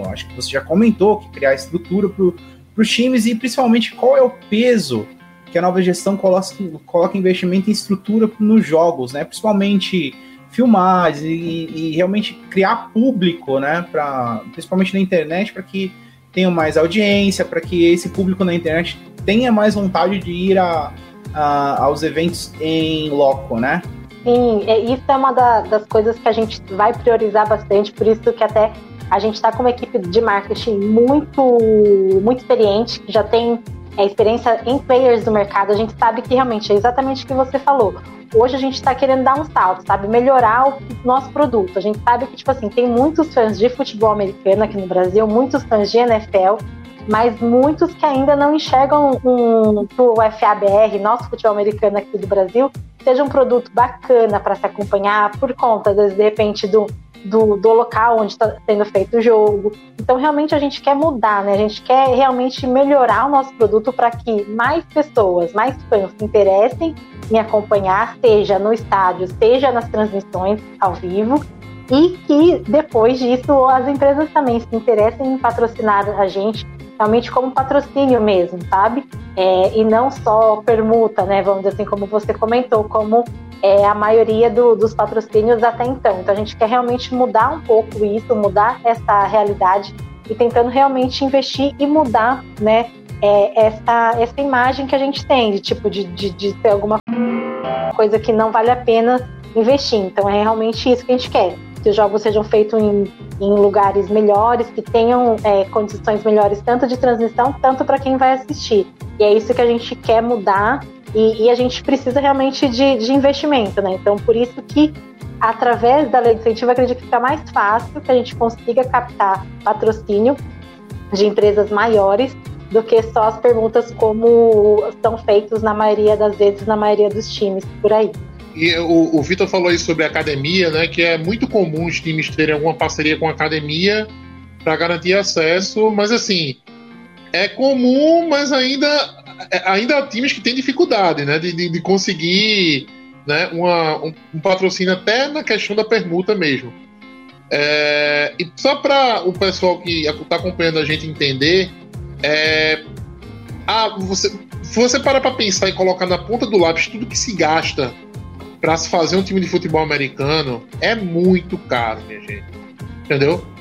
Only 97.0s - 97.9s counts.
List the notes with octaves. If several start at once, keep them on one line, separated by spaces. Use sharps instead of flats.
A#3 B4
G4 A4 C5
E2 D5 E5 G5